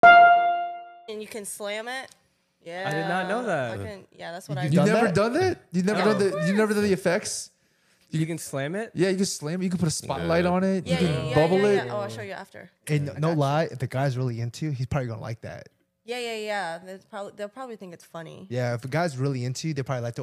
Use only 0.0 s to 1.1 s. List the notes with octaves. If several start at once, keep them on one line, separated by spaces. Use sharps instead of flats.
F5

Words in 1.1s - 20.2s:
and you can slam it. Yeah, I did not know that. I can- yeah, that's what I You do. You done never that? done that? You never No. done the you never done the effects? You can slam it. Yeah, you can slam it. You can put a spotlight Yeah. on it. Yeah, you yeah, can yeah, bubble yeah, it. yeah. Oh, I'll show you after. And I no lie, if the guy's really into, you, he's probably gonna like that. Yeah, yeah, yeah. They'll probably they'll probably think it's funny. Yeah, if a guy's really into you, they probably like that.